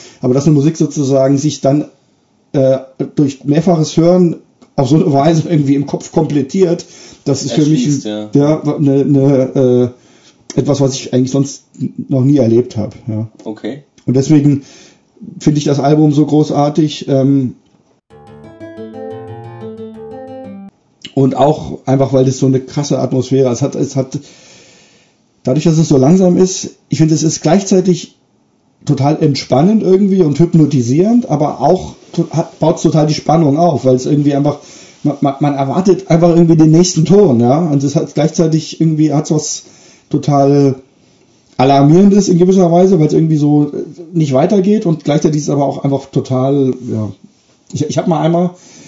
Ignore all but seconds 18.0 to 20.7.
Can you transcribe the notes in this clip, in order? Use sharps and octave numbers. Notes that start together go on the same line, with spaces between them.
D2
D2
E4
E4
A3
C4
A#2
A#2
F3
A3
A3
D2
C4
C4
G3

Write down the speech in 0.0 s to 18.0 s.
aber dass eine Musik sozusagen sich dann äh, durch mehrfaches Hören auf so eine Weise irgendwie im Kopf komplettiert, das ist für mich ja. ja, eine, eine, äh, etwas, was ich eigentlich sonst noch nie erlebt habe. Ja. Okay. Und deswegen finde ich das Album so großartig ähm,